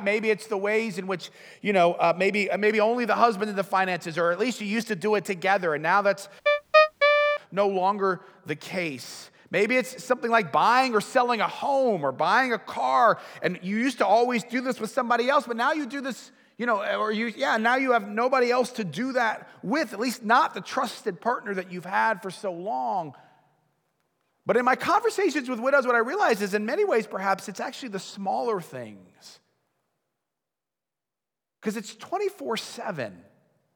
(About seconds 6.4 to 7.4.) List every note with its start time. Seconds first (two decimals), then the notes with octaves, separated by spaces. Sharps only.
6.46 D5
6.74 D#5
7.02 D5